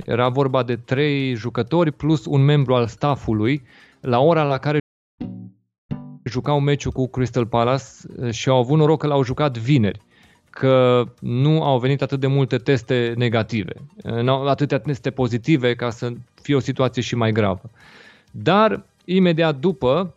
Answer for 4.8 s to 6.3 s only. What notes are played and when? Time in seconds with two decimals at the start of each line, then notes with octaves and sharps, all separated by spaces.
5.21 A2 F#3 B3 D4
5.91 D3 G3 B3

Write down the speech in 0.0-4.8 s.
Era vorba de trei jucători plus un membru al staffului la ora la care